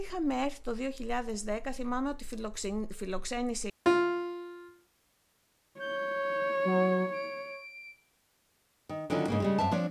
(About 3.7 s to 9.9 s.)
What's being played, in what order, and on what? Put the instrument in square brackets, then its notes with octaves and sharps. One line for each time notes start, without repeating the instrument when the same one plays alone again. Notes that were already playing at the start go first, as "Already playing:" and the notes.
[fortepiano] F4
[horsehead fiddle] C#5 [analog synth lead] G6
[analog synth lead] F#3
D7
[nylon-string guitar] D#3
D3 D#3 F#3 C#4 E4 F4
G#2 C#3 A#3
C#3 G3 G#3
F#2 C4 E5 F5 A5
F3 C4 D4 C#5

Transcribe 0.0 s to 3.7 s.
είχαμε έρθει το 2010, θυμάμαι ότι φιλοξένησε